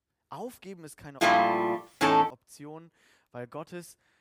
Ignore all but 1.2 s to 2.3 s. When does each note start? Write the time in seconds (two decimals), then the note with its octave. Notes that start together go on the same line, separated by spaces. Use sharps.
1.21 A#2 F3 G3 A3 E4 F4
2.01 E2 A2 C#4 D#4 A4 A5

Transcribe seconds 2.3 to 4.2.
Option, weil Gottes